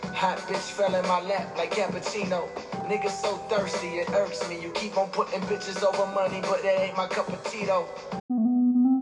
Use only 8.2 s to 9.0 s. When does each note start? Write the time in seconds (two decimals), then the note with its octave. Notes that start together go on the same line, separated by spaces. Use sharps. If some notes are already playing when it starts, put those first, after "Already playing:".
8.30 B3
8.38 A3
8.45 B3
8.75 B3
8.85 C4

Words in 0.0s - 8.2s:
Hot bitch fell in my lap like cappuccino. Niggas so thirsty, it irks me. You keep on putting bitches over money, but that ain't my cup of Tito.